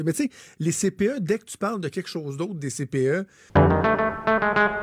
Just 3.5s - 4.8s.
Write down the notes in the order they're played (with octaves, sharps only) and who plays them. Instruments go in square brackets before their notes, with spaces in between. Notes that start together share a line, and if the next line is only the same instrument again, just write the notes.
[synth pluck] F2 D3 G3 [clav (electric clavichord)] E3
[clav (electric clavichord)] D#3
A3
A3
A3
G#3
G#3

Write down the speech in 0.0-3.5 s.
Mais tu sais, les CPE, dès que tu parles de quelque chose d'autre des CPE,